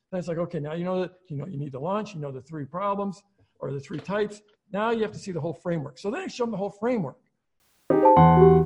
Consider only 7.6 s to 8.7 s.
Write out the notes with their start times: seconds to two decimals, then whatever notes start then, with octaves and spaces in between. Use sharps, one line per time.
7.90 D#4 G4 G#4
8.03 C5 A5
8.16 E2 F#5 C6
8.37 F#4 G4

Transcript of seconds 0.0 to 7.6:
Then it's like, okay, now you know that you know you need to launch, you know the three problems or the three types. Now you have to see the whole framework. So then I show them the whole framework.